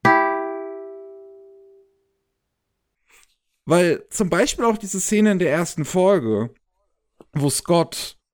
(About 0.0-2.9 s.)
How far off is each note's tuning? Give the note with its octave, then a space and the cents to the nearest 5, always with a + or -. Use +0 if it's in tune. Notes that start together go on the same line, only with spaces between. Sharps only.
E4 +0 G4 +0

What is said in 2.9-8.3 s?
Weil zum Beispiel auch diese Szene in der ersten Folge, wo Scott